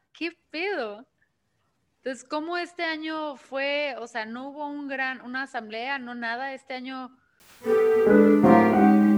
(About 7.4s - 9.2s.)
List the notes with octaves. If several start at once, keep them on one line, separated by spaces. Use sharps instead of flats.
B3 G4 A4
G#3 D4 B4
A2 F#3 C4 F4 G4 A#4 F5
G#3 C#4 D#4 G4 F#5